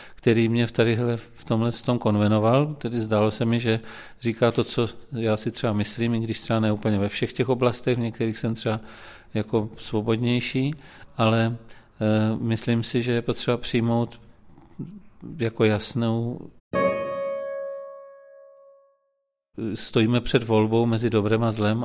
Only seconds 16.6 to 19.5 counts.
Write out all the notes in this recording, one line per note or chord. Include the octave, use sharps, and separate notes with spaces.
C#5 D#5